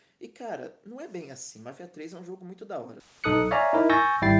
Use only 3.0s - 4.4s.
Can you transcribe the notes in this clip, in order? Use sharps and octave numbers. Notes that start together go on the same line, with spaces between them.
B1 D#4 A4 D#6 F#6 C#7
C#5 D5 E5 F5 G#5 A#5
D#4 E4 A#4
G#5 C#6 E6 G6 A6 A#6
G#1 G3 E4 G5 A6 C7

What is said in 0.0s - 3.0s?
E, cara, não é bem assim. Mafia 3 é um jogo muito da hora.